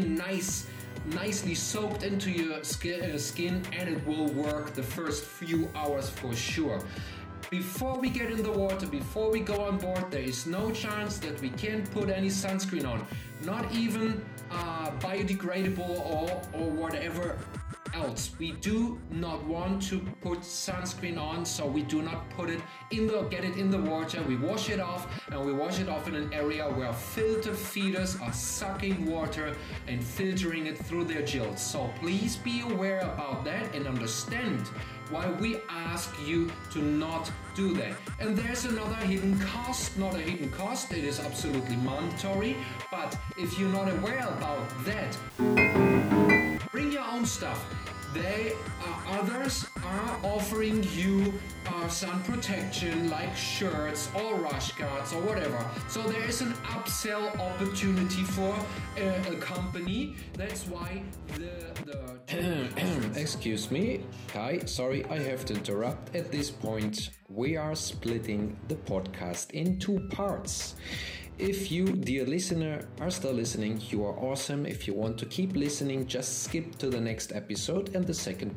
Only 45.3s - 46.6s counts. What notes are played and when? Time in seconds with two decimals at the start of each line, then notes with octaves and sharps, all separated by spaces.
45.39 B2 G#3
45.57 G1 C7 D#7
45.75 F2 C3 G3
45.93 G#1
46.11 G2 D#3 G#3
46.29 D#2 B6 D7